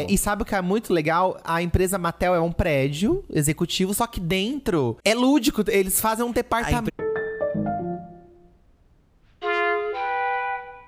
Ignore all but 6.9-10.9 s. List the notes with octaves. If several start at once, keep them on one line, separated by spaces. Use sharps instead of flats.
A4
A6
D5
G#1
F5
F3
F4 G#4
B4 G5